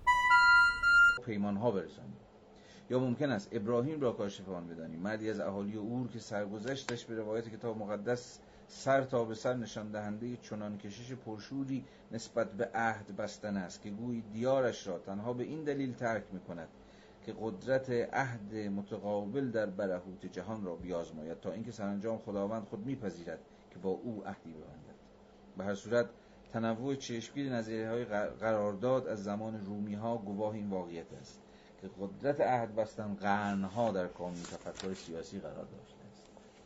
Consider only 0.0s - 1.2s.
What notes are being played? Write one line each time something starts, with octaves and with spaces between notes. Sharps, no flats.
B5
F6
F6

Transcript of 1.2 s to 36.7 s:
پیمانها برسانیم یا ممکن است ابراهیم را کاشف آن بدانیم مردی از اهالی اور که سرگذشتش به روایت کتاب مقدس سر تا به سر نشان دهنده چنان کشش پرشوری نسبت به عهد بستن است که گویی دیارش را تنها به این دلیل ترک می کند که قدرت عهد متقابل در برهوت جهان را بیازماید تا اینکه سرانجام خداوند خود میپذیرد که با او عهدی ببندد. به هر صورت تنوع چشمگیر نظریه های قرارداد از زمان رومی ها گواه این واقعیت است که قدرت عهد بستن قرنها در کانون تفکر سیاسی قرار داشته است.